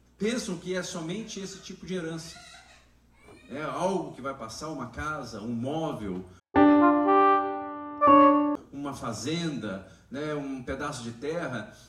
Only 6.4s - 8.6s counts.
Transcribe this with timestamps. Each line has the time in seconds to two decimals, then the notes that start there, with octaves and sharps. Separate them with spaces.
6.56 D4 G4
6.82 F4
7.06 G4
8.02 D5
8.07 D4 C#5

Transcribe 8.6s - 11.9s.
uma fazenda, né, um pedaço de terra.